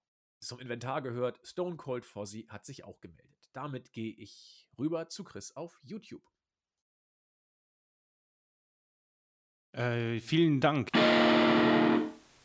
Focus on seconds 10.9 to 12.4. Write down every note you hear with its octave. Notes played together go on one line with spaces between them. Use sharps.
A#3 D#4 F4 A4 D#5